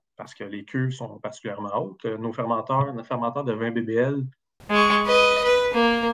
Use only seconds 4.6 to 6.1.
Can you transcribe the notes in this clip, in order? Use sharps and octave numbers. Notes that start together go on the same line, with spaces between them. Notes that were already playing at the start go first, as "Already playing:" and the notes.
G#3 C#6
B4 D#5
B4
A#3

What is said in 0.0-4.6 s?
parce que les cuves sont particulièrement hautes. Nos fermenteurs, notre fermenteur de 20 BBL,